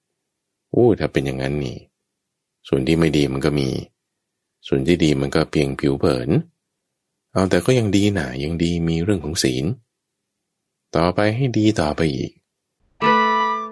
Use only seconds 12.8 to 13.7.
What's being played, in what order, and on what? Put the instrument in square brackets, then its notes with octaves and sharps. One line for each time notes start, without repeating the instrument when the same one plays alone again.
[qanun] A3 A4 B4 [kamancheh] B5 [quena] D6